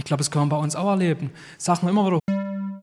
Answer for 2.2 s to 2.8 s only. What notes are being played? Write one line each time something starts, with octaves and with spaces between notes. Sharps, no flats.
G3